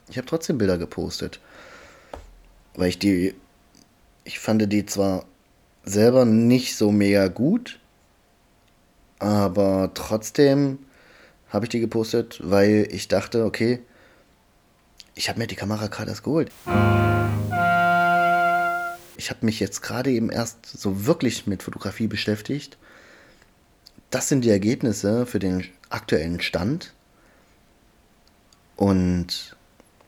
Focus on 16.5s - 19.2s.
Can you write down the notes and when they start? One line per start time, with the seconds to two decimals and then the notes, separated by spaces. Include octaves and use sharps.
16.67 D#2 G#2 F4
17.53 F3 F5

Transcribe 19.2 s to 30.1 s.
Ich habe mich jetzt gerade eben erst so wirklich mit Fotografie beschäftigt. Das sind die Ergebnisse für den aktuellen Stand. Und